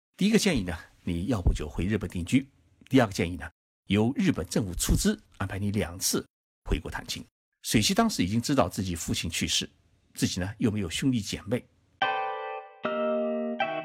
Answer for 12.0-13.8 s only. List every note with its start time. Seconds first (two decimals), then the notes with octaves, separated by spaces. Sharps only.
12.02 A4 B4 C5 D5 G5
12.85 A#3 G4 D#5 E6 F6
13.60 D#3 F#4 E5 G5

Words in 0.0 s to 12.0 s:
第一个建议呢。你要不就回日本定居。第二个建议呢，由日本政府出资安排你两次回国探亲。水西当时已经知道自己父亲去世，自己呢又没有兄弟姐妹，